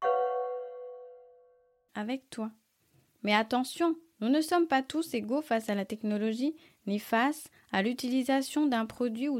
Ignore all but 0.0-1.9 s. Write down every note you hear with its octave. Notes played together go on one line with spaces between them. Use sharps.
B4 C#5 F5 F#5 C#6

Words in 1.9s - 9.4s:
avec toi. Mais attention, nous ne sommes pas tous égaux face à la technologie ni face à l'utilisation d'un produit ou